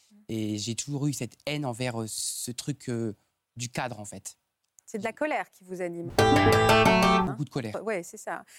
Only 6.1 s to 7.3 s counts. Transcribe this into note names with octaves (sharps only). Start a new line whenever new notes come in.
A2 G4
G2 E3
A2
G4
A3
F#3 A3
G4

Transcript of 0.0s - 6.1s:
Et j'ai toujours eu cette haine envers ce truc du cadre, en fait. C'est de la colère qui vous anime.